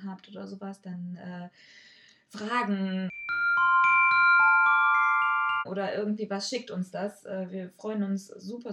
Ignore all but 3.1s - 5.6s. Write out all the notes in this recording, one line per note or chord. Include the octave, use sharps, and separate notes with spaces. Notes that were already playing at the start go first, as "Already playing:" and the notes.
Already playing: D7
F6
C6
D7
F6
A5
D6
C7
F7
F7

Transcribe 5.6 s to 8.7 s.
oder irgendwie was, schickt uns das. Äh, wir freuen uns super,